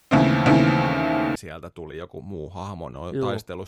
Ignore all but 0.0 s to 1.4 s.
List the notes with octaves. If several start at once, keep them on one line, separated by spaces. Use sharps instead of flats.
D#2 C#3 E3 A3 C4
D#2 C#3 E3 A3 C4